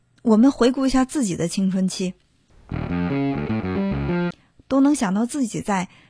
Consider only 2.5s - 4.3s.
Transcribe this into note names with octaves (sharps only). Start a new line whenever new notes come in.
D#1
F2
C#3
D2
A2
F#2
G3
C#2
F3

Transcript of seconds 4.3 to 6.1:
都能想到自己在